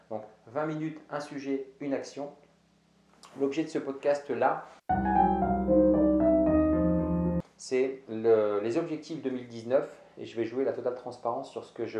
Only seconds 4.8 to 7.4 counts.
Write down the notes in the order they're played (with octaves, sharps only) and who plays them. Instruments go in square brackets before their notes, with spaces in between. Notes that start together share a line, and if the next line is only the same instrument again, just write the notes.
[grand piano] C2 [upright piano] F#5
[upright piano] G#5
[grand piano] F#3 [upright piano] G5
[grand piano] C2 [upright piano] F5
[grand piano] D#3 [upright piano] C5
[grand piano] D#3 [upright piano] D5
[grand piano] C3 [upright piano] E5
[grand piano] D#2 [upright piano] D#5
[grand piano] F3
F3
F3